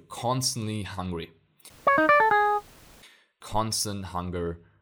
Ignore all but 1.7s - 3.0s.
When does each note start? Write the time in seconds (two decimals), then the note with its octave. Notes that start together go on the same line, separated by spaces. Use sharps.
1.87 C#5
1.98 D#4
2.09 D5
2.20 A4
2.31 G#4